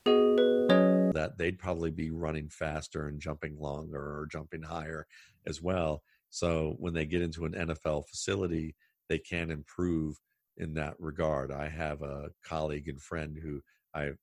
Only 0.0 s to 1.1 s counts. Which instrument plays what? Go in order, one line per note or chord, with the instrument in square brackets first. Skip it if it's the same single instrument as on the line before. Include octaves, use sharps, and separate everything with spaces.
[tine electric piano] B3 F#4 D#5 [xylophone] G#4
[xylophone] B4
[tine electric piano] F#3 C#4 G#4 D#5 [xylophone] C#5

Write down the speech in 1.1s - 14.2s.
that they'd probably be running faster and jumping longer or jumping higher as well so when they get into an NFL facility they can improve in that regard i have a colleague and friend who I